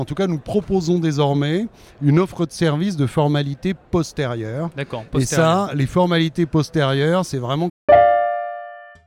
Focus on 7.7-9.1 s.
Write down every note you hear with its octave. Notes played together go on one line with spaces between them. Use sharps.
D5 F5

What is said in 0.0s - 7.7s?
en tout cas nous proposons désormais une offre de service de formalités postérieures. D'accord. Et ça, les formalités postérieures, c'est vraiment